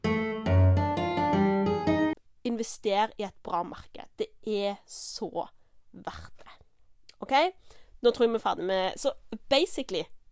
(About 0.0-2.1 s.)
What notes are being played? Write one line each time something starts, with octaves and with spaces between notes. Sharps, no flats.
A3
F#2
D4
F4
D4
G3
G#4
D#4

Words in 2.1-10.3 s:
Invester i et bra merke. Det er så verdt det. OK? Nå tror jeg vi er ferdig med Så basically,